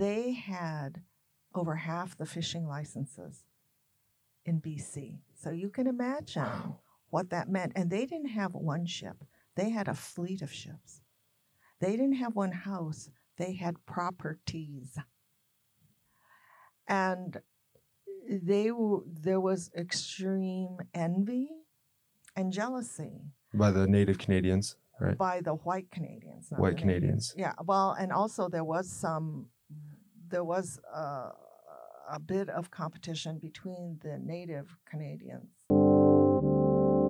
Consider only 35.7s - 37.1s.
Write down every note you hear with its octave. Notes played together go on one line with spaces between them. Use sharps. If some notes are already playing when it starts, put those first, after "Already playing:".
Already playing: G2 D3 G3 C4
D2 D3 G3 C4